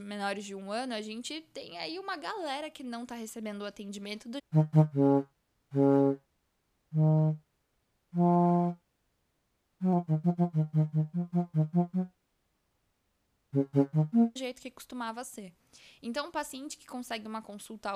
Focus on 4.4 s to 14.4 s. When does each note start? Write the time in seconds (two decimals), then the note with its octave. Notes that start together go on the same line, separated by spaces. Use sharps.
4.53 D#3
4.73 D#3
4.93 C#3
5.73 C#3
6.93 D#3
8.14 F3
9.81 F#3
9.93 F3
10.08 D#3
10.24 F3
10.38 F3
10.53 D#3
10.73 D#3
10.93 D#3
11.13 F3
11.33 F3
11.54 D#3
11.73 F3
11.93 F#3
13.53 C#3
13.74 C#3
13.93 D#3
14.13 A#3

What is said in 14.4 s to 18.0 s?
jeito que costumava ser. Então, um paciente que consegue uma consulta